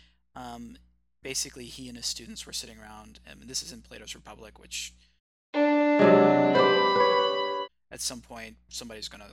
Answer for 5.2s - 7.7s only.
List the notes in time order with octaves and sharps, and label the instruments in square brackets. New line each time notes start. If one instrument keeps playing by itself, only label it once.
[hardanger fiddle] D4
[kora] C3 F#3 G#3
[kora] G4 B4 C5 [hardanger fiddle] B5
[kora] B4 C#5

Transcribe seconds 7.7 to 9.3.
at some point somebody's gonna